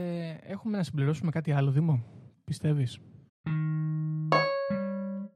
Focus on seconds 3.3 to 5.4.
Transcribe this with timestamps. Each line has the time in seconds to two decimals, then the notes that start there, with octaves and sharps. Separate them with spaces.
3.46 D#3
4.32 C#5
4.70 G3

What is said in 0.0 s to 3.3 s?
έχουμε να συμπληρώσουμε κάτι άλλο, Δήμο; Πιστεύεις;